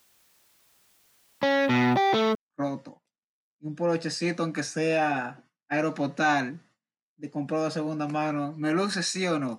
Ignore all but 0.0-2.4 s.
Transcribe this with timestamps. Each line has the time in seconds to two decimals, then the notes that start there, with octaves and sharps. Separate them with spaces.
1.43 C#4
1.69 B2
1.97 G4
2.14 A3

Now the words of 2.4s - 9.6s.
roto, y un polochecito, aunque sea aeroportal, de comprado de segunda mano, ¿me luce sí o no?